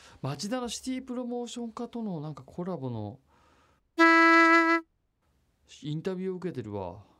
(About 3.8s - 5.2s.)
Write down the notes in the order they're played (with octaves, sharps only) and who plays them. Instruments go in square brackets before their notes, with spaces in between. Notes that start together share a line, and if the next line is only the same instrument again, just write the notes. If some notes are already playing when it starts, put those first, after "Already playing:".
[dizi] E4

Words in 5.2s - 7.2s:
インタビューを受けてるわ。